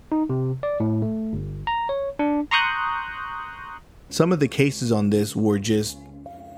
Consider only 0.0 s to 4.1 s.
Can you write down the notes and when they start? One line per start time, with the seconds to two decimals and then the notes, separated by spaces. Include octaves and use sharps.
0.12 D#4
0.30 C3
0.63 D5
0.80 A2
1.02 A3
1.33 G1
1.67 A#5
1.89 C#5
2.19 D4
2.51 A#5 C6 C#6 D#6 F#6 G6